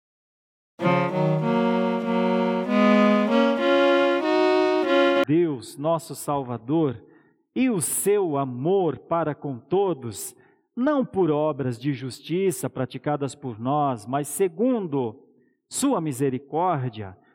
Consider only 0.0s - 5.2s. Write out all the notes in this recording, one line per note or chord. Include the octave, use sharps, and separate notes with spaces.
C#3 F3
D#3 F#3
F#3 A#3
F#3 A#3
G#3 B3
A#3 C#4
C#4 F4
D#4 F#4
C#4 F4